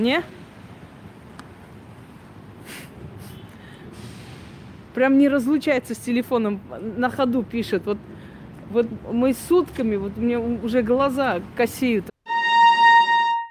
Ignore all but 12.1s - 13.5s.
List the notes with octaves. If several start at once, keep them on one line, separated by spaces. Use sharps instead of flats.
A#5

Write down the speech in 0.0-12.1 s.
не? Прям не разлучается с телефоном, на ходу пишет. Вот, вот мы сутками, вот мне уже глаза косеют